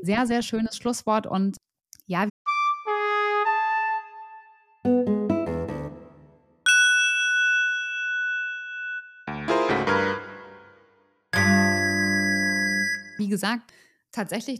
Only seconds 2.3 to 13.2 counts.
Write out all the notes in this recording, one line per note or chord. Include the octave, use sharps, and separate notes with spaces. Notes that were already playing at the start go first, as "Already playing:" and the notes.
D6
G#4
A5
B3
G#3
E4
E2
D2
F#6 E7
D2
E4 F4 G#4 A#4 C5
C#2 G#2 C#3 A3 F#4 B6
G2 A#4 B4 F6 G#6
G2 F3 G#6 B6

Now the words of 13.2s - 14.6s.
wie gesagt, tatsächlich